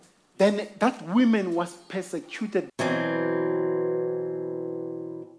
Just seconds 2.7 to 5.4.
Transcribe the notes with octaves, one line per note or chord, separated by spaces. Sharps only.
B2 E3 F#3 C4